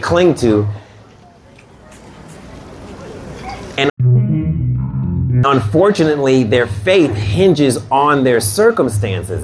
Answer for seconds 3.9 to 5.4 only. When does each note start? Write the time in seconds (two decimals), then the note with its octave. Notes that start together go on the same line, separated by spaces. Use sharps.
3.99 B2
4.15 G#3
4.29 D#3
4.42 E2
4.55 B1
4.75 C2
4.90 C2
5.03 F2
5.16 C2
5.30 B2